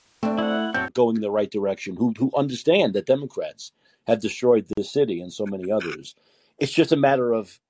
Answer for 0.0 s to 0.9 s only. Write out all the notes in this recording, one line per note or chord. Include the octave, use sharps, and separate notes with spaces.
A3 C4 D4
E4 F#5
F#2 C4 F#4 A4 C#5 G6